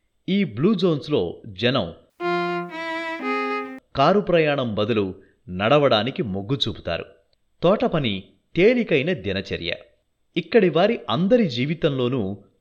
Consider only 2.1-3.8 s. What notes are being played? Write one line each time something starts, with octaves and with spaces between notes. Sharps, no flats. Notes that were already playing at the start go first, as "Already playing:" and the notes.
F3 F4
E4
C4 G#4